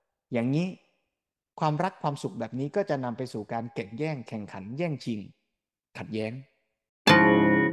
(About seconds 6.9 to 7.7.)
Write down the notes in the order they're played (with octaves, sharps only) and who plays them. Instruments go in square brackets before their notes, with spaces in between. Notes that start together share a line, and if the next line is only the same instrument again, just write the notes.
[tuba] G#2 [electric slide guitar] C#3 F#4 [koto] F3 A5 [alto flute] E4